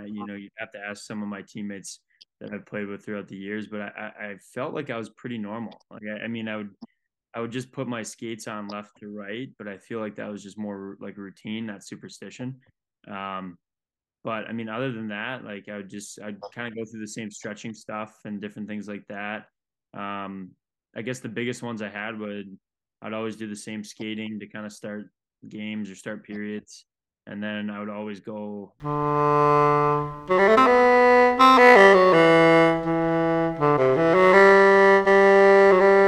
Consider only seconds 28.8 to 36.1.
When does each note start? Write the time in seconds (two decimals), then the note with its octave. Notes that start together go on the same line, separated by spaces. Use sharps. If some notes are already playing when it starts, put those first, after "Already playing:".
28.82 D3
30.29 F#3
30.38 G3
30.48 A3
30.57 C4
30.66 B3
31.39 C4
31.57 B3
31.76 G3
31.94 F#3
32.13 E3
32.85 E3
33.59 D3
33.78 C3
33.96 E3
34.14 F#3
34.33 G3
35.06 G3
35.71 F#3
35.80 G3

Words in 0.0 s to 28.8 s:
I, you know, you have to ask some of my teammates that I've played with throughout the years, but I I felt like I was pretty normal. Like I, I mean, I would. I would just put my skates on left to right, but I feel like that was just more like routine, not superstition. Um, but I mean, other than that, like I would just I'd kind of go through the same stretching stuff and different things like that. Um, I guess the biggest ones I had would I'd always do the same skating to kind of start games or start periods. And then I would always go